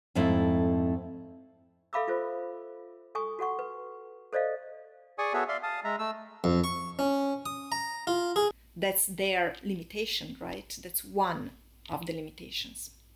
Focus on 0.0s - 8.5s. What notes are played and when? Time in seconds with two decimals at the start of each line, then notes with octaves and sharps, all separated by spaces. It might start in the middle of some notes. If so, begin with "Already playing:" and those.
0.15 F2 G#2 A3 C4 E4
1.93 A4 E5 F5 B5 D6 E6
2.08 F4 A4 C5
3.15 A4 G#5 C#6 D#6
3.39 F#4 A4 F#5 C#6
3.59 B4
4.33 A4 C5 D5 D#5 F5
5.18 G#4 D5 G#5 C#6 D#6
5.33 B3 F#4 G#4 A4 C#5 E5
5.48 D5 E5 F5 C6
5.63 F5 A5 D#6
5.84 G#3 E5 A#5
5.99 A3 E6
6.44 F2
6.64 C#6
6.99 C#4
7.46 D#6
7.72 A#5
8.07 F4
8.36 G#4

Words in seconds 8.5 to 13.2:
That's their limitation, right? That's one of the limitations.